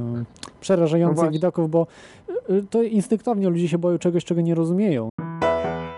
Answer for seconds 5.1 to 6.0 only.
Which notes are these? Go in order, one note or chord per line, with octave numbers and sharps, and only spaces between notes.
E3
E2 B4 E5
E2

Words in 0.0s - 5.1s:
y, przerażających No widoków, bo y, to instynktownie ludzie się boją czegoś, czego nie rozumieją.